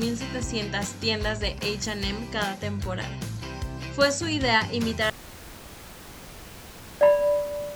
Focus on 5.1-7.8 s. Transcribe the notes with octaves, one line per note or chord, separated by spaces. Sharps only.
D5 B5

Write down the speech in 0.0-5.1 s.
1700 tiendas de HM cada temporada. Fue su idea imitar